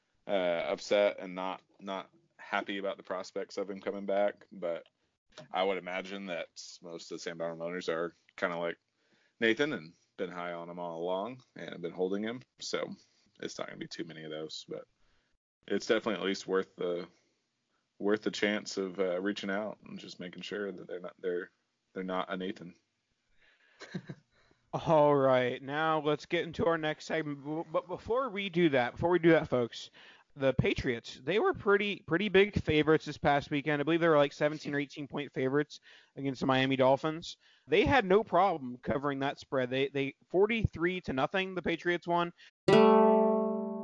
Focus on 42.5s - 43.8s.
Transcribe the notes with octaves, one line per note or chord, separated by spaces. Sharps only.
G3 A3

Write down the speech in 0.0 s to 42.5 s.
uh, upset and not not happy about the prospects of him coming back, but I would imagine that most of the Sam Darnold owners are kind of like Nathan and been high on him all along and have been holding him. So it's not going to be too many of those, but it's definitely at least worth the worth the chance of uh, reaching out and just making sure that they're not they're they're not a Nathan. All right, now let's get into our next segment. But before we do that, before we do that, folks, the Patriots, they were pretty pretty big favorites this past weekend. I believe they were like 17 or 18 point favorites against the Miami Dolphins. They had no problem covering that spread. They they 43 to nothing the Patriots won.